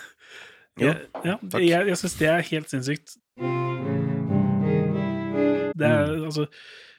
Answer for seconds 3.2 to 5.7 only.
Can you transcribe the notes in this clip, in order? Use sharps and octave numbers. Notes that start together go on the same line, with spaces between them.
C3 C4 F4
A2 C#3 E3
G2 C3
D#3 G#4
G3 E4
D4 G#4